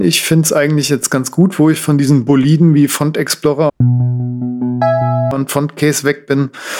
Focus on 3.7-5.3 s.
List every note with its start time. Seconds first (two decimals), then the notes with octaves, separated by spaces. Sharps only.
3.80 B2
4.00 B2
4.20 B2
4.41 B2
4.61 B2
4.82 B2 E5 G#5
5.01 B2